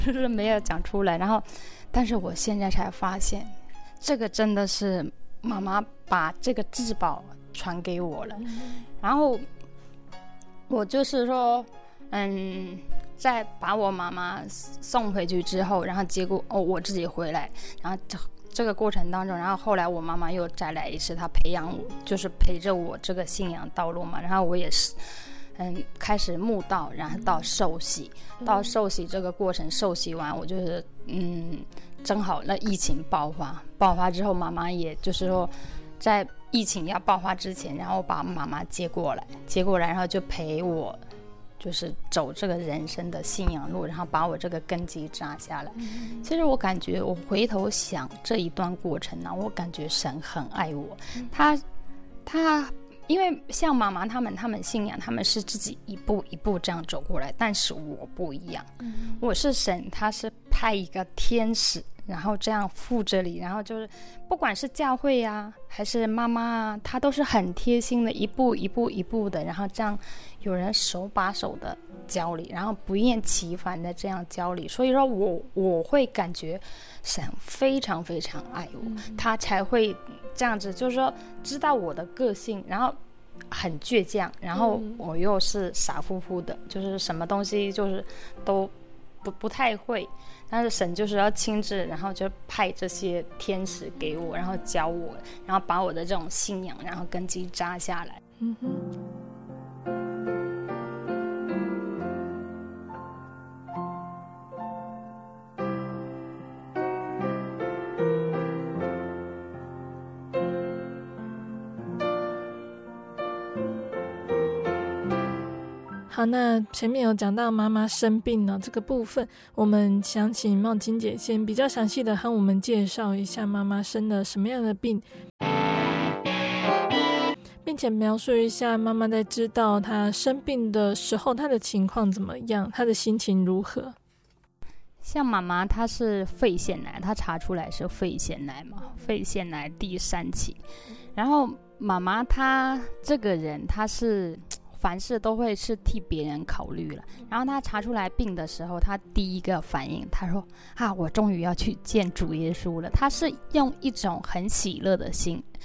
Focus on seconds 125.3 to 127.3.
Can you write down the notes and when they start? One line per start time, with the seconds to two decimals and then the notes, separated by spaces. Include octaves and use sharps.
125.42 E2 G2 C#3 A4
125.74 E4 B5
126.26 F#3 D#4 C#5 G#5
126.63 F3 G#3 G4
126.92 D3 C4 D4 E4 A#4 B5